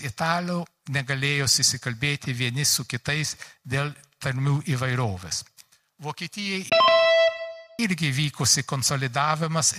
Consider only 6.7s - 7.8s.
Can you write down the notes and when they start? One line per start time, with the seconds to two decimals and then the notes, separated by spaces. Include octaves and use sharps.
6.72 E5
6.80 C6
6.88 E5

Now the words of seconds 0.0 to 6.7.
italų negalėjo susikalbėti vieni su kitais dėl tarmių įvairovės. Vokietijai